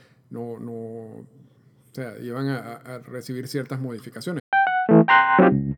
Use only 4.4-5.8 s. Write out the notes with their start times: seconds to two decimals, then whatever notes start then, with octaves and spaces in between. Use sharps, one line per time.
4.53 G5
4.67 F#5
4.89 E3 A3
5.08 G5 A#5 C6 F#6
5.39 F#3 C4 D#4 F4 G4
5.52 C#2